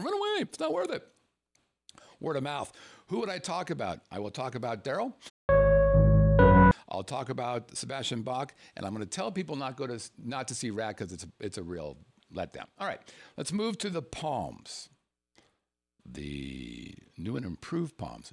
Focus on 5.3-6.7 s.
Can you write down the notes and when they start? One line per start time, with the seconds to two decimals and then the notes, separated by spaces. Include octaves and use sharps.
5.49 G#1 C#5
5.94 G#1
6.39 F#2 B4